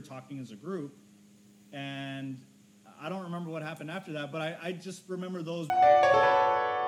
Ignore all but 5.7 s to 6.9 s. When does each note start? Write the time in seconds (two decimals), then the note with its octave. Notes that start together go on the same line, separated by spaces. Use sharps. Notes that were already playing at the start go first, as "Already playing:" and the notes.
Already playing: F#5
5.82 D5
6.03 C#5
6.14 A4
6.23 B4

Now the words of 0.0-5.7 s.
talking as a group, and I don't remember what happened after that, but I, I just remember those